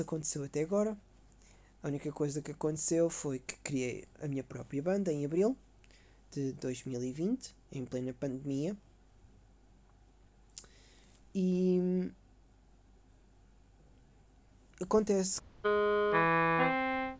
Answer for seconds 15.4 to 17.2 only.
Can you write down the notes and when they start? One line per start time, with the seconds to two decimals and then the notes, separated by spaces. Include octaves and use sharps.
15.64 G#3
16.12 E3
16.59 C4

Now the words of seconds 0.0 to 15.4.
aconteceu até agora. A única coisa que aconteceu foi que criei a minha própria banda em abril de 2020, em plena pandemia. E acontece